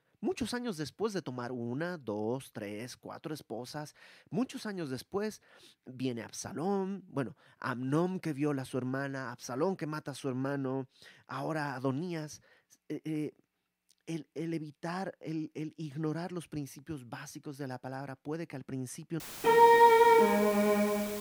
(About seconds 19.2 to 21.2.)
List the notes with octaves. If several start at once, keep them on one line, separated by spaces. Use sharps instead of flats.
A#4
G#3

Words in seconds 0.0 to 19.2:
muchos años después de tomar una, dos, tres, cuatro esposas. Muchos años después viene Absalón, bueno, Amnón que viola a su hermana, Absalón que mata a su hermano, ahora Adonías. Eh, eh, el, evitar, el, el, ignorar los principios básicos de la palabra puede que al principio